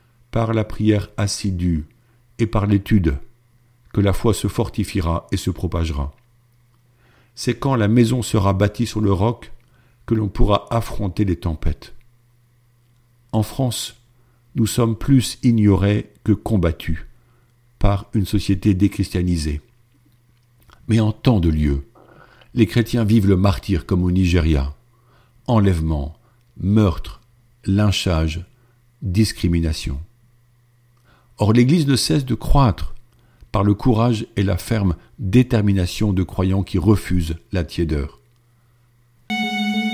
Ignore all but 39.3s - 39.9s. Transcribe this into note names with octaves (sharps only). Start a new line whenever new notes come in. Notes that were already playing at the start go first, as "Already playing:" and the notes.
Already playing: G#3 A3 F#5
G#3
A3